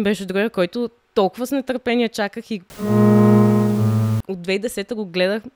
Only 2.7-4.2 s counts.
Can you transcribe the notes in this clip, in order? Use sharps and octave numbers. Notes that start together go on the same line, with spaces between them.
A#2 G#3
A2